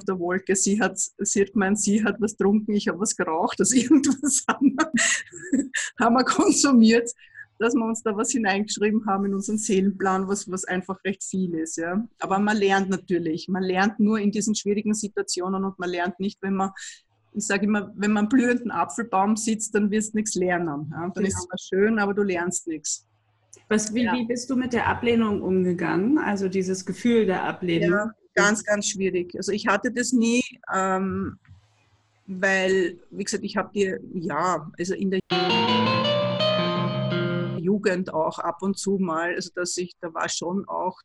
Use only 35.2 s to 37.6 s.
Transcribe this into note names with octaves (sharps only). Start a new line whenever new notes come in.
F3 F#4
A2 A#4
A2 B4
B1 C5
B1 D5
B1
B1 D#5
F3
C2
C2
F3
C2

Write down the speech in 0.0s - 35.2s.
der Wolke. Sie hat, sie hat gemeint, sie hat was getrunken, ich habe was geraucht. Also irgendwas haben wir, haben wir konsumiert, dass wir uns da was hineingeschrieben haben in unseren Seelenplan, was, was einfach recht viel ist. Ja. Aber man lernt natürlich. Man lernt nur in diesen schwierigen Situationen und man lernt nicht, wenn man ich sage immer, wenn man am blühenden Apfelbaum sitzt, dann wirst du nichts lernen. Ja? Dann ja. ist es schön, aber du lernst nichts. Was, wie, ja. wie bist du mit der Ablehnung umgegangen? Also dieses Gefühl der Ablehnung? Ja, ganz, ganz schwierig. Also ich hatte das nie, ähm, weil, wie gesagt, ich habe die, ja, also in der